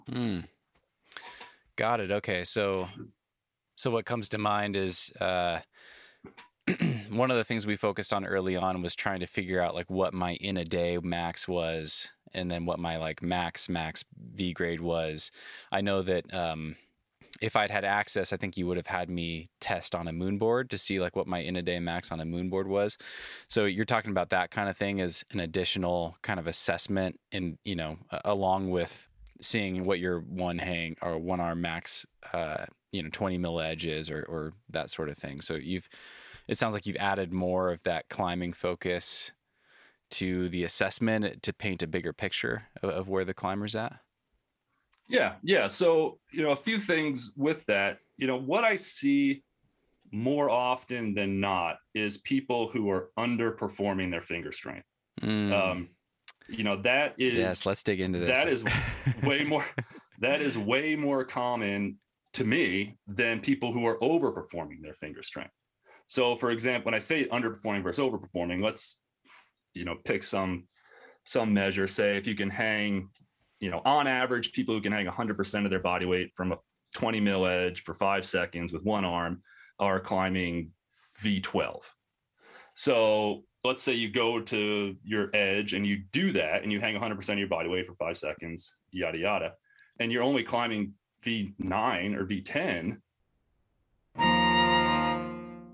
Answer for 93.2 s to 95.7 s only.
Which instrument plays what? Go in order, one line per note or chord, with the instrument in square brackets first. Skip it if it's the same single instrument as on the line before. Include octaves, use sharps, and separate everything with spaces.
[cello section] D#2 F3 [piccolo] A#5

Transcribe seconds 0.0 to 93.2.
Mm. Got it. Okay. So so what comes to mind is uh, one of the things we focused on early on was trying to figure out like what my in a day max was, and then what my like max max V grade was. I know that um, if I'd had access, I think you would have had me test on a moonboard to see like what my in a day max on a moonboard was. So you're talking about that kind of thing as an additional kind of assessment, and you know, along with seeing what your one hang or one arm max uh, you know 20 mil edges or or that sort of thing. So you've it sounds like you've added more of that climbing focus to the assessment to paint a bigger picture of, of where the climber's at. Yeah, yeah. So you know a few things with that. You know what I see more often than not is people who are underperforming their finger strength. Mm. Um, you know that is yes. Let's dig into this. That is way more. That is way more common to me than people who are overperforming their finger strength. So, for example, when I say underperforming versus overperforming, let's you know pick some some measure. Say if you can hang, you know, on average, people who can hang 100% of their body weight from a 20 mil edge for five seconds with one arm are climbing V12. So let's say you go to your edge and you do that and you hang 100% of your body weight for five seconds, yada, yada, and you're only climbing V9 or V10,